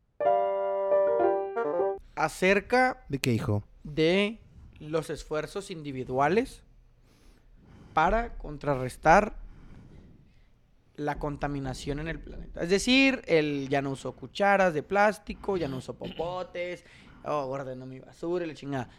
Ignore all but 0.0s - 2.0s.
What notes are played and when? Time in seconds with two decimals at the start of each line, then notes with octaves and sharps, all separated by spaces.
0.20 D5
0.25 G3 F5
0.91 D5
1.07 A#4
1.19 F4
1.23 G4
1.56 A#3
1.64 D3
1.73 F3
1.79 G3 G4